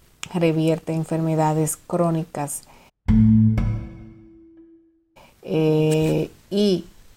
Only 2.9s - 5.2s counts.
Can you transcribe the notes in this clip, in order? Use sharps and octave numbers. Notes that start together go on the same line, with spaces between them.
A2
E4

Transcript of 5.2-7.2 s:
eh, y